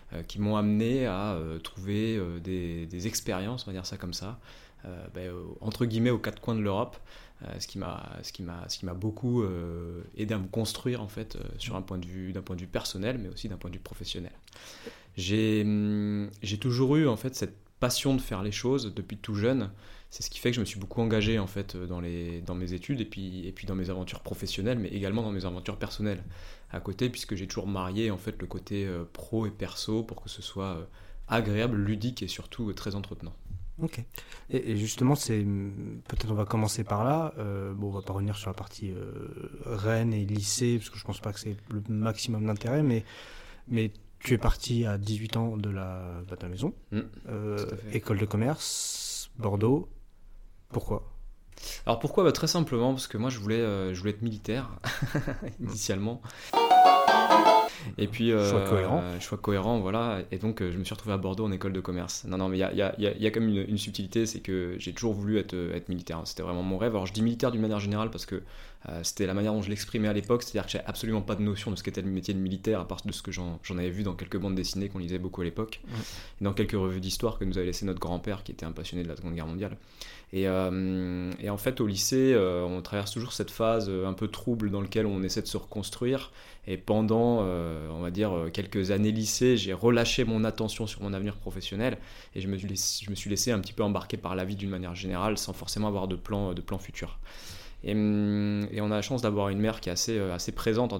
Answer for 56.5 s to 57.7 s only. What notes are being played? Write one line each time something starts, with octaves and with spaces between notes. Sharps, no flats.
G4 A#4
F#5
G#4 C#5 F5 F#5
F#3 A3 A#3 G4
F3 D#4 E4 G#4 B5
A4 E5 F5